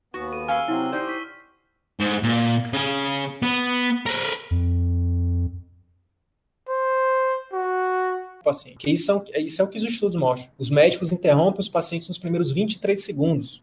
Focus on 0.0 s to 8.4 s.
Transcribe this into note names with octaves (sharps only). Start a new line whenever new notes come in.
D#2 B3 F#4
A4 D#7
C#4 F5 G#5 A#5 E6 F6
C3 F#3 C4 E4 F#5
D#4 G4 C5 D5 C6 D6
C#6 B6
G#2
A#2
C#3 G#5
B3
A#4 B4
F2
C5
F#4